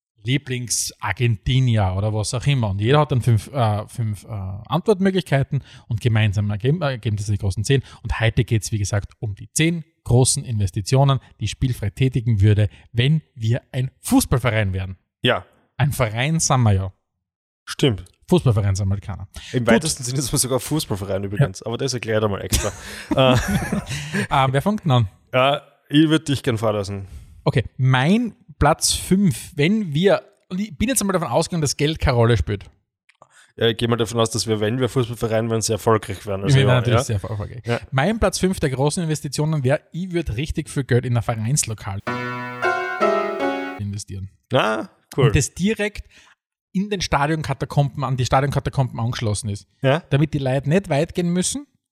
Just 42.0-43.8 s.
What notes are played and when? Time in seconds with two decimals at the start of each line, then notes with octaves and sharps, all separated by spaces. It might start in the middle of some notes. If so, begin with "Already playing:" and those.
42.07 B2
42.62 F#4 C5 F5
43.00 G3 G#3 F4 D#5 E5
43.40 C#4 F#4